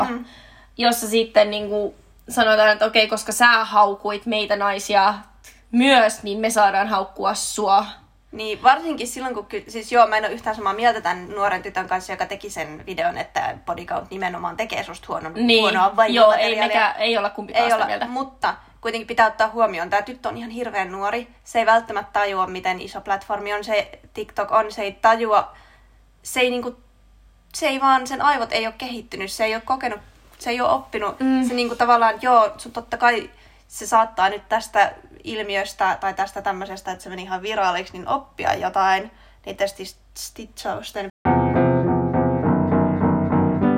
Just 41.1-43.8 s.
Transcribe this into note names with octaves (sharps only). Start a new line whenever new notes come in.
E2 C3 F3
E2 C3 F3
E2 C3 F3
E2 C3 F3
G1 F#2 D#3
G1 F#2 D#3
G1 F#2 D#3
G1 F#2 D#3
D3 G3 B3